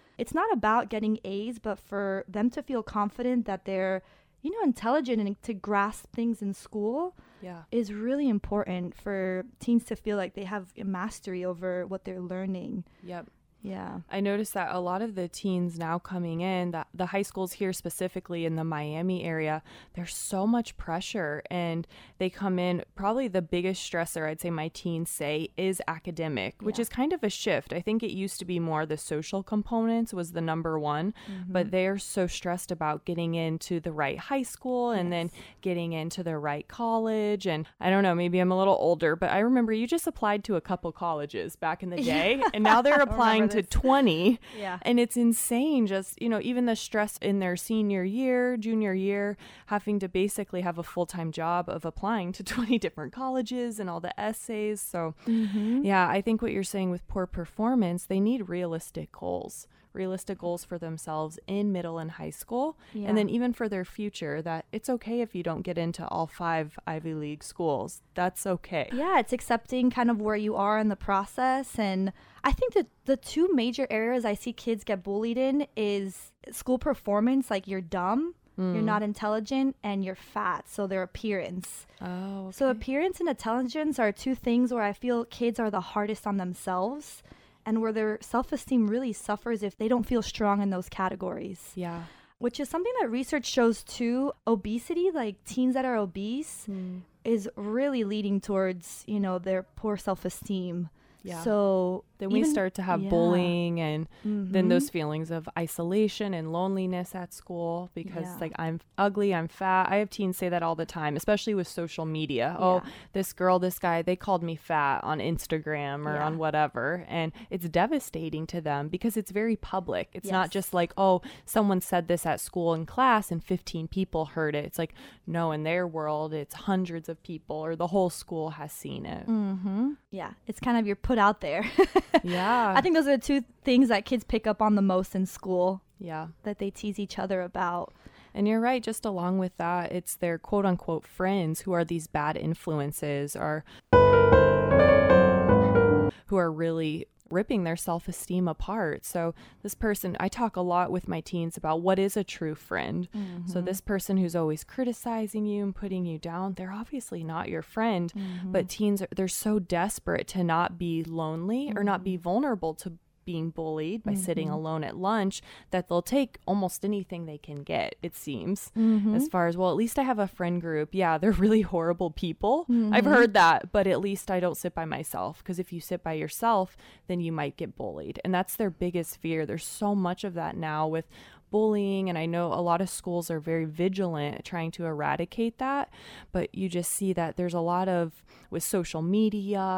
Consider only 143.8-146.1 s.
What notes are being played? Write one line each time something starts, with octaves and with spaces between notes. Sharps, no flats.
G1 B4
A#4
G1 C5
F2 C#5
D5
C#5
F#3 C5
G#1 B4
A#4
D3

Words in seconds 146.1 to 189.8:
who are really ripping their self esteem apart. So, this person, I talk a lot with my teens about what is a true friend. Mm-hmm. So, this person who's always criticizing you and putting you down, they're obviously not your friend. Mm-hmm. But teens, are, they're so desperate to not be lonely mm-hmm. or not be mm-hmm. vulnerable to being bullied by mm-hmm. sitting alone at lunch that they'll take almost anything they can get, it seems. Mm-hmm. As far as, well, at least I have a friend group. Yeah, they're really horrible people. Mm-hmm. I've heard that, but at least I don't sit by myself. Because if you sit by yourself, then you might get bullied. And that's their biggest fear. There's so much of that now with bullying and I know a lot of schools are very vigilant trying to eradicate that but you just see that there's a lot of with social media